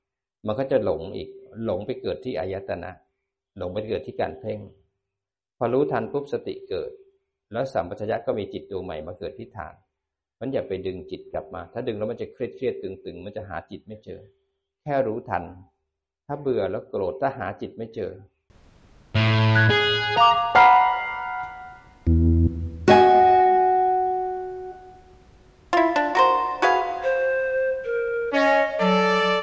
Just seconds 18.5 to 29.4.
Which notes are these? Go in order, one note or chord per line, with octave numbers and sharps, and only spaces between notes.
A2
F#6 G#6
G#4
F5 A#5 D6
F#5 A#5 B5 F6 C7
E2
F#4 D#5 G#5
E4 F4
D4
F#4 A#4 C5
F#4 G#4 B4 F5
C5
A#4
C#4 D#5
F#3 A4 D5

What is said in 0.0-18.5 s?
มันก็จะหลงอีกหลงไปเกิดที่อายตนะหลงไปเกิดที่การเพ่งพอรู้ทันปุ๊บสติเกิดแล้วสัมปชัญญะก็มีจิตดวงใหม่มาเกิดที่ฐานมันอย่าไปดึงจิตกลับมา ถ้าดึงแล้วมันจะเครียดเครียดตึงตึงมันจะหาจิตไม่เจอแค่รู้ทันถ้าเบื่อแล้วโกรธถ้าหาจิตไม่เจอ